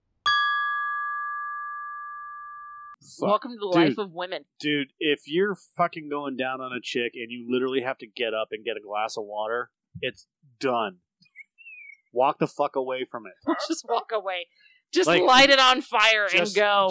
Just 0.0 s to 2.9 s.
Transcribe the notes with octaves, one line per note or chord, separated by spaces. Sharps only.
D6 G#6